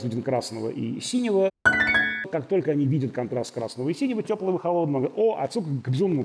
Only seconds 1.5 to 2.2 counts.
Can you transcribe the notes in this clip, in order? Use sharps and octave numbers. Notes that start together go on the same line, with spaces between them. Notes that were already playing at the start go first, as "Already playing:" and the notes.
F#6
B6
A6
C#7
G#6